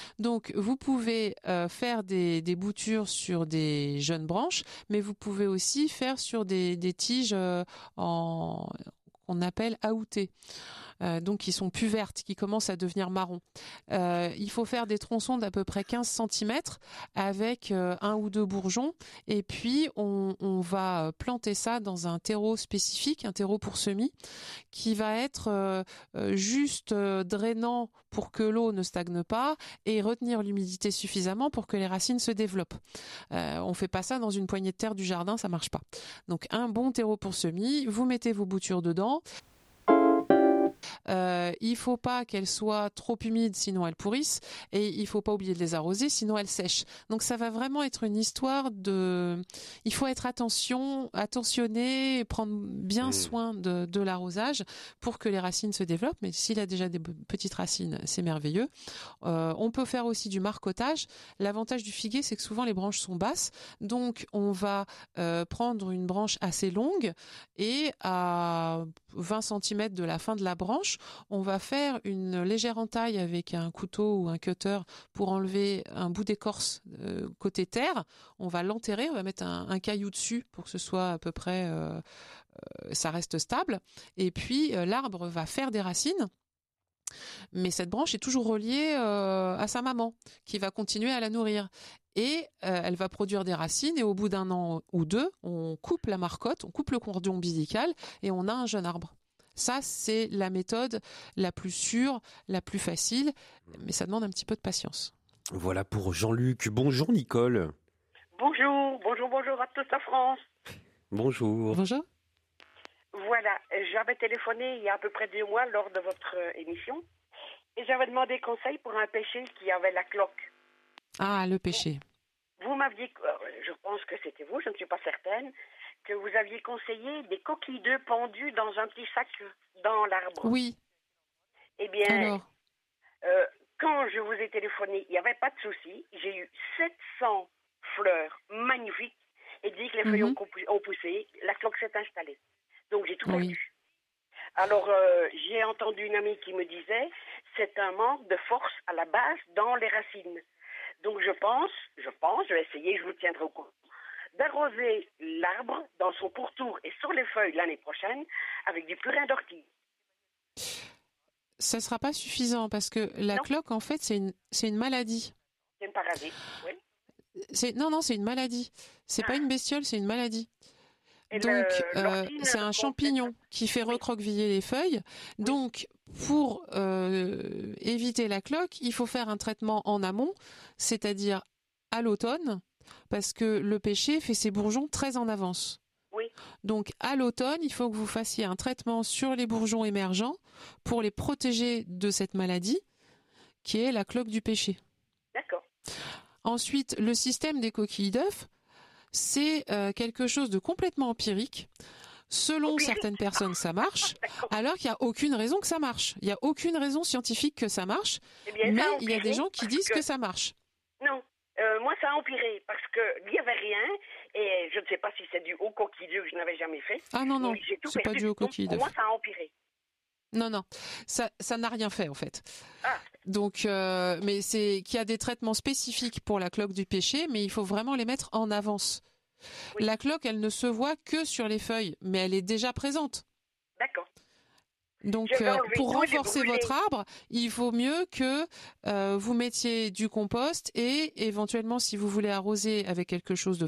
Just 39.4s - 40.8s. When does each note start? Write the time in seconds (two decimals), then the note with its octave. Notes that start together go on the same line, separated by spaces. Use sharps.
39.88 C#4 E4 G#4 A4 F5 C6
40.30 C#4 E4 F4 G4 D5 G5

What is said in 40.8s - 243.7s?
Euh, il faut pas qu'elles soient trop humides, sinon elles pourrissent, et il faut pas oublier de les arroser, sinon elles sèchent. Donc ça va vraiment être une histoire de. Il faut être attention, attentionné, prendre bien Mmh. soin de, de l'arrosage pour que les racines se développent. Mais s'il a déjà des petites racines, c'est merveilleux. Euh, on peut faire aussi du marcotage. L'avantage du figuier, c'est que souvent les branches sont basses, donc on va euh, prendre une branche assez longue et à 20 cm de la fin de la branche, on va faire une légère entaille avec un couteau ou un cutter pour enlever un bout d'écorce euh, côté terre. On va l'enterrer, on va mettre un, caillou dessus pour que ce soit à peu près, euh, euh, ça reste stable. Et puis l'arbre va faire des racines. Mais cette branche est toujours reliée à sa maman, qui va continuer à la nourrir. Et elle va produire des racines, et au bout d'un an ou deux, on coupe la marcotte, on coupe le cordon ombilical, et on a un jeune arbre. Ça, c'est la méthode la plus sûre, la plus facile, mais ça demande un petit peu de patience. Voilà pour Jean-Luc. Bonjour Nicole. Bonjour, bonjour, bonjour à toute la France. Bonjour. Bonjour. Voilà, j'avais téléphoné il y a à peu près deux mois lors de votre émission et j'avais demandé conseil pour un péché qui avait la cloque. Ah, le péché. Vous m'aviez, euh, je pense que c'était vous, je ne suis pas certaine, que vous aviez conseillé des coquilles d'œufs pendues dans un petit sac dans l'arbre. Oui. Eh bien, Alors, euh, quand je vous ai téléphoné, il n'y avait pas de souci. J'ai eu 700 fleurs magnifiques et dit que les feuilles Mhm. ont, poussé, la cloque s'est installée. Donc j'ai tout Oui. perdu. Alors euh, j'ai entendu une amie qui me disait c'est un manque de force à la base dans les racines. Donc je pense, je pense, je vais essayer, je vous tiendrai au courant, d'arroser l'arbre dans son pourtour et sur les feuilles l'année prochaine avec du purin d'ortie. ça sera pas suffisant parce que la Non. cloque, en fait, c'est une, maladie. C'est une parasite. Oui. Non, non, c'est une maladie. C'est pas Ah. une bestiole, c'est une maladie. Et Donc, euh, ne c'est un champignon qui fait recroqueviller les feuilles. Donc, pour euh, éviter la cloque, il faut faire un traitement en amont, c'est-à-dire à l'automne, parce que le pêcher fait ses bourgeons très en avance. Oui. Donc, à l'automne, il faut que vous fassiez un traitement sur les bourgeons émergents pour les protéger de cette maladie, qui est la cloque du pêcher. D'accord. Ensuite, le système des coquilles d'œufs, c'est euh, quelque chose de complètement empirique. Selon certaines personnes, ça marche, alors qu'il n'y a aucune raison que ça marche. Il n'y a aucune raison scientifique que ça marche, Eh bien, mais ça il y a des gens qui disent que ça marche. Non, euh, moi ça a empiré parce que il n'y avait rien et je ne sais pas si c'est dû au coquille d'œuf que je n'avais jamais fait. Ah non, non, c'est pas dû au Donc, coquille Pour d'œufs. moi ça a empiré. Non, non, ça, ça n'a rien fait en fait. Ah. Donc, euh, mais c'est qu'il y a des traitements spécifiques pour la cloque du péché, mais il faut vraiment les mettre en avance. Oui. La cloque, elle ne se voit que sur les feuilles, mais elle est déjà présente. D'accord. Donc, euh, pour renforcer votre arbre, il vaut mieux que euh, vous mettiez du compost et éventuellement, si vous voulez arroser avec quelque chose de